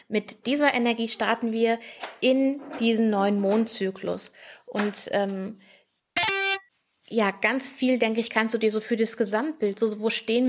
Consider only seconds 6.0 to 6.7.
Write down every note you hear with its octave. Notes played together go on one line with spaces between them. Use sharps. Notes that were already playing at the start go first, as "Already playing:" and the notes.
F4
A4
G4